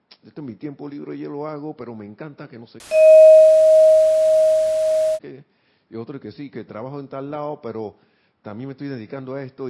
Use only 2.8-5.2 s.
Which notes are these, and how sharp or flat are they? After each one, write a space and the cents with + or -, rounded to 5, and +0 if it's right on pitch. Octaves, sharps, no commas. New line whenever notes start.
D#5 +20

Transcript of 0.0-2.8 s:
este es mi tiempo libre y yo lo hago, pero me encanta que no sé